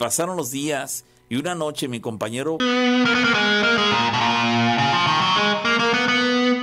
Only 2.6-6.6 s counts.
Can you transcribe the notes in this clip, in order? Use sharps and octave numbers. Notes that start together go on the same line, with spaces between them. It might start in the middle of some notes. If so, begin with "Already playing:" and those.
Already playing: B3
A#3
B3
A#3
G#3
A#3
G#3
A#2
B2
A#2
C#3
F3
D#3
F#3
G#3
A#3
A#3
B3
B3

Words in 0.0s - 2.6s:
pasaron los días y una noche mi compañero